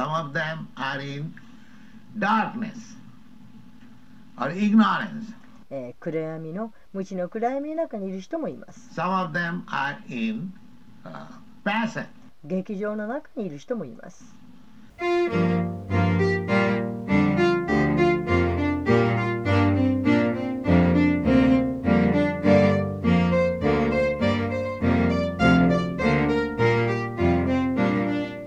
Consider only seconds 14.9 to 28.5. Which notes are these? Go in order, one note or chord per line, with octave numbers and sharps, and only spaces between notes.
F4
G2 F3 A#3
G2 F3 A#3 F4
G4
A#2 G3 A#3 F4
F2 D3 G3 D4
F4
D2 D3 F3 G4
F4
F2 C3 A#3 F4
D4
A#2 G3 A#3 G4
F4
G2 G3 A#3 D4
C4
A#2 A#3 D4
C4
F2 C3 G3 A#3 D4
D4
D2 C3 A#3 C4
F2 D3 G3 A#3
D4
G2 D3 G3 A#3 D5
F2 F3 A#3
C5
D2 D3 A#3 D5
C5
G2 G3 A#3 D5
C5
F2 C3 G3 A#3
D5
D2 C3 F3 F5
D5
D2 D3 A#3 C5
A#4
A#2 G3 A#3 A#4
G4
F2 C3 G3 F4
C4
A#2 G3 A#3 D4
D4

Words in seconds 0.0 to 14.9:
Some of them are in darkness or ignorance. えー、暗闇の無知の暗闇の中にいる人もいます。Some of them are in、uh, passion. 劇場の中にいる人もいます。